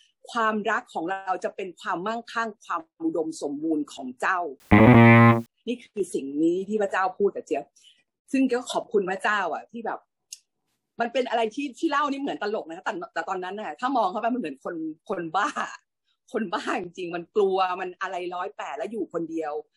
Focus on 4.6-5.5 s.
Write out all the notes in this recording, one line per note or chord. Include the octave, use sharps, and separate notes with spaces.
G#2
A2
B2
A#2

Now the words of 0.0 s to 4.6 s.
ความรักของเราจะเป็นความมั่งคั่งความอุดมสมบูรณ์ของเจ้า